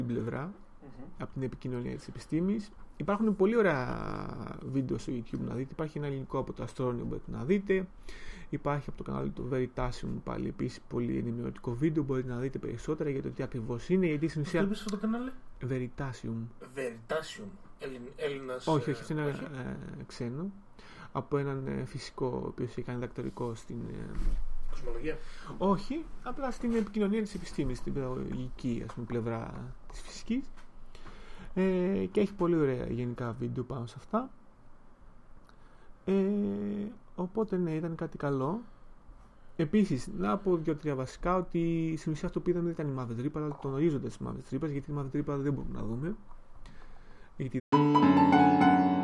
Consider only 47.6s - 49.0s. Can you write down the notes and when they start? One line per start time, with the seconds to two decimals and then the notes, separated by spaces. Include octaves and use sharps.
47.72 D3 B5
47.95 B5
48.03 F#2
48.17 A5
48.32 D3 F#5
48.39 G#5
48.61 F#2 F#5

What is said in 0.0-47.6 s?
την πλευρά, από την επικοινωνία της επιστήμης. Υπάρχουν πολύ ωραία βίντεο στο YouTube να δείτε. Υπάρχει ένα ελληνικό από το Astronomy που μπορείτε να δείτε. Υπάρχει από το κανάλι του Veritasium πάλι επίσης πολύ ενημερωτικό βίντεο. Μπορείτε να δείτε περισσότερα για το τι ακριβώς είναι. Γιατί στην Τι ουσία. είπε αυτό το κανάλι, Veritasium. Veritasium. Έλληνας. Όχι, όχι, αυτό είναι ε, ξένο. Από έναν ε, φυσικό, ο οποίος έχει κάνει δακτορικό στην. Ε, Κοσμολογία. όχι, απλά στην επικοινωνία της επιστήμης, στην παιδαγωγική ας πούμε, πλευρά της φυσικής. Ε, και έχει πολύ ωραία γενικά βίντεο πάνω σε αυτά. Ε, οπότε ναι, ήταν κάτι καλό. Επίσης, να πω δύο-τρία βασικά ότι στην ουσία αυτό που είδαμε δεν ήταν η μαύρη τρύπα, αλλά τον ορίζοντα τη μαύρη τρύπα, γιατί τη μαύρη τρύπα δεν μπορούμε να δούμε. Γιατί